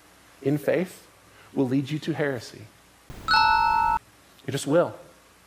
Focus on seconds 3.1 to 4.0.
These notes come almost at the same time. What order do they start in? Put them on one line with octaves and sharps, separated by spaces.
E6 F#6 A5 A#5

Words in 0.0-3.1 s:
in faith will lead you to heresy.